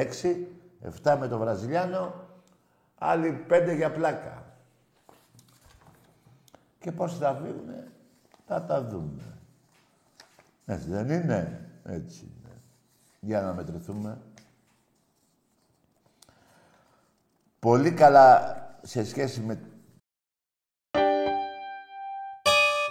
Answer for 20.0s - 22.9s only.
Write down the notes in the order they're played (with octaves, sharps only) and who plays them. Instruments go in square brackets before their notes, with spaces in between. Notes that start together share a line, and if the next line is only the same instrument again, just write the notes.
[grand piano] D4 G4 G5
G5
[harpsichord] D5 G#5 D#6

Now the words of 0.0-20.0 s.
έξι, 7 με το Βραζιλιάνο, άλλοι πέντε για πλάκα. Και πώς θα φύγουνε, θα τα δούμε. Έτσι δεν είναι. Έτσι είναι. Για να μετρηθούμε. Πολύ καλά σε σχέση με